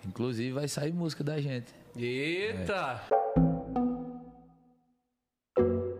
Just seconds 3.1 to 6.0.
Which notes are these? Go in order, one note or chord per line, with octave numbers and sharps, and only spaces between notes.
A4 B4 C#5 D5 F5 G5
A1 E3 C4
B3
F#2 A#3 F#4 B4 E6